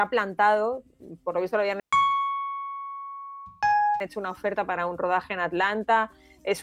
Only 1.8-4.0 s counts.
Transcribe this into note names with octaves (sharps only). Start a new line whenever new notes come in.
C#6
G#5